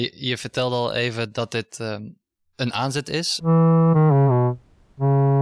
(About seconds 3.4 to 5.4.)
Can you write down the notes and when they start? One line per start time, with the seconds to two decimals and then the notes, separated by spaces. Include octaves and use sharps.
3.43 E3
3.95 D#3
4.12 C#3
4.30 B2
5.00 C#3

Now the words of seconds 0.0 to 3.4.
je, vertelde al even dat dit een aanzet is.